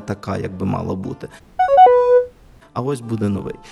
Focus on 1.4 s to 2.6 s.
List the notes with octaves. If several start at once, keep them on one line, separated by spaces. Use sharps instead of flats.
F#5
C#5
F#5
B4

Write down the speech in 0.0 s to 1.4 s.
така, як би мала бути.